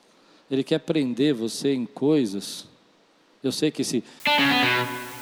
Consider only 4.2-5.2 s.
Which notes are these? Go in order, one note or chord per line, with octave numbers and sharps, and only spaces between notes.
D4
C#3
B3
B2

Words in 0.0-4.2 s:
Ele quer prender você em coisas. Eu sei que esse,